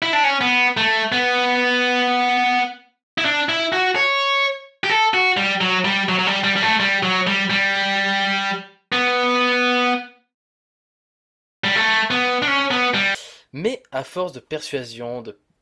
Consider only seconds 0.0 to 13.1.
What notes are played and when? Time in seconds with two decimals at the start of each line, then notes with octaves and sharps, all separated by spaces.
0.02 E4
0.13 D4
0.24 C#4
0.41 B3
0.77 A3
1.12 B3
3.18 E4
3.25 D4
3.49 E4
3.73 F#4
3.96 C#5
4.84 G4
4.90 A4
5.14 F#4
5.37 G3
5.61 F#3
5.85 G3
6.09 F#3
6.19 F#3
6.27 G3
6.44 G3
6.56 G3
6.62 A3
6.80 G3
7.03 F#3
7.27 G3
7.50 G3
8.92 B3
11.64 G3
11.76 A3
12.11 B3
12.42 D4
12.47 C#4
12.71 B3
12.94 G3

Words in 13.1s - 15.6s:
Mais à force de persuasion, de,